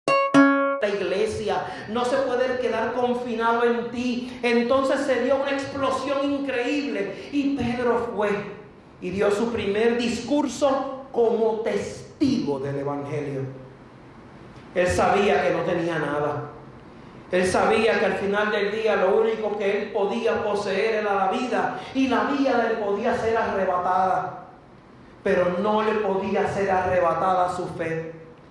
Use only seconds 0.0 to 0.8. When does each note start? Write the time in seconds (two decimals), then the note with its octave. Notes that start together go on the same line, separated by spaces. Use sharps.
0.08 C#5
0.34 C#4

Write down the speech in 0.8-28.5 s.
la iglesia, no se puede quedar confinado en ti. Entonces se dio una explosión increíble. Y Pedro fue y dio su primer discurso como testigo del Evangelio. Él sabía que no tenía nada. Él sabía que al final del día lo único que él podía poseer era la vida y la vida él podía ser arrebatada, pero no le podía ser arrebatada su fe.